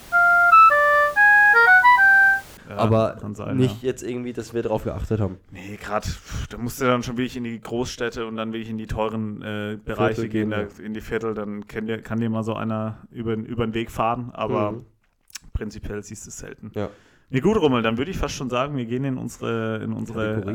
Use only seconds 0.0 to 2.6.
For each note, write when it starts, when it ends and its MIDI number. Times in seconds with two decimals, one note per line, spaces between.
0.13 0.51 77
0.52 0.68 88
0.71 1.07 74
1.17 1.50 80
1.54 1.62 70
1.67 1.78 78
1.84 1.94 83
1.98 2.33 79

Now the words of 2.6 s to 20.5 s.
ja, Aber sein, nicht Ja. jetzt irgendwie, dass wir darauf geachtet haben. Nee, gerade, da musst du dann schon wirklich in die Großstädte und dann wirklich in die teuren äh, Bereiche Viertel gehen, gehen, da, in die Viertel, dann kann dir, kann dir mal so einer über, über den Weg fahren, aber Mhm. prinzipiell siehst du es selten. Ja. Nee, gut, Rummel, dann würde ich fast schon sagen, wir gehen in unsere, in unsere